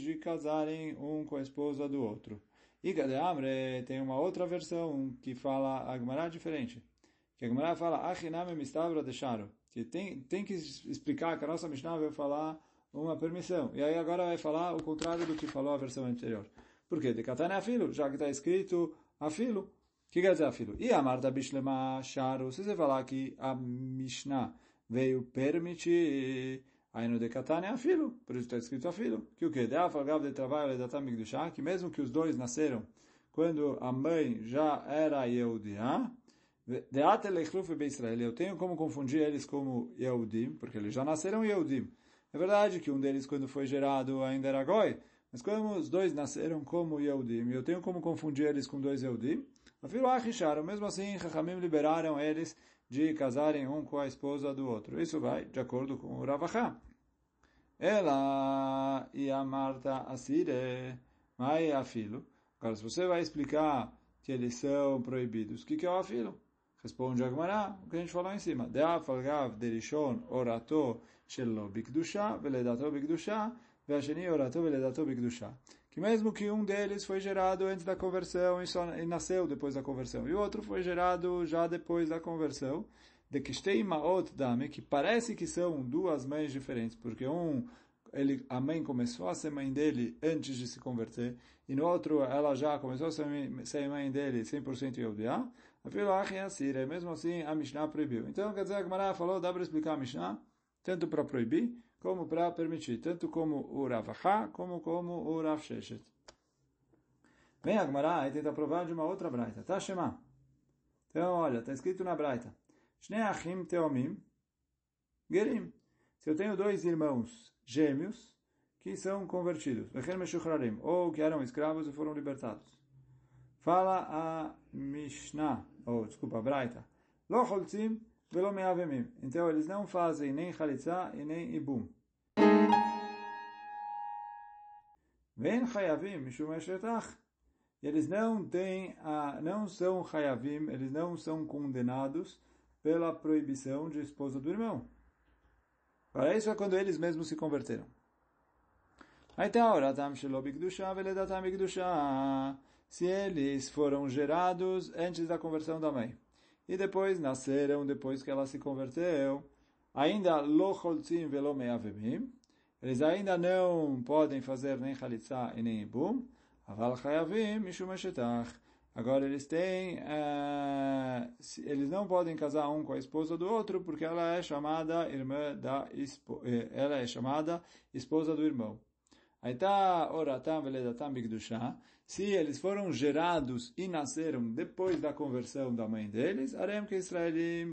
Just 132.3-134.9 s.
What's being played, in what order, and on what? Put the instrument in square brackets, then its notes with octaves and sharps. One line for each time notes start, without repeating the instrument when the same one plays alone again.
[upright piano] G#3 A3 D#4 G#4
G#5 A#5